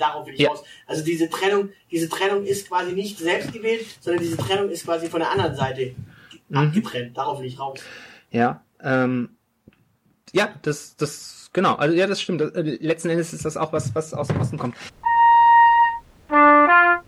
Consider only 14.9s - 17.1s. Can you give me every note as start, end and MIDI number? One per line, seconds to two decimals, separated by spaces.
15.06 15.92 82
16.32 16.66 62
16.67 16.93 65